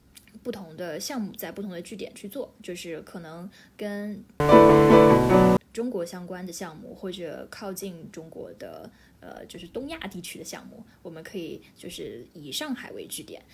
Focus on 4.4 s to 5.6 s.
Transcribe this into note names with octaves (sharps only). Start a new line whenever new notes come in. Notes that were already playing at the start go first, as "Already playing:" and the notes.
Already playing: D3
A3 E4 B4 D5
D3
A3 E4 B4 D5
B2
F#3 B3 D4